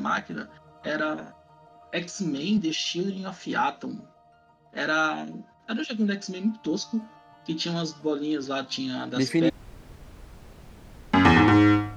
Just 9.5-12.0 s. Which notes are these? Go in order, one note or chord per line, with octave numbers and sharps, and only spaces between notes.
F#2
E2
G#2
G#2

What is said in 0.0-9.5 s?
máquina. Era X-Men The Children of Atom. Era. Era um joguinho do X-Men muito tosco. Que tinha umas bolinhas lá, tinha das Infinito.